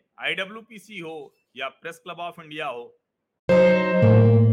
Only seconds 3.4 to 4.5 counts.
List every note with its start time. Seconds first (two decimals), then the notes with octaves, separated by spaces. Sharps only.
3.49 F#3 D#4 C5
4.02 A2 A#3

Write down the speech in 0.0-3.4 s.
आईडब्ल्यूपीसी हो या प्रेस क्लब ऑफ़ इंडिया हो,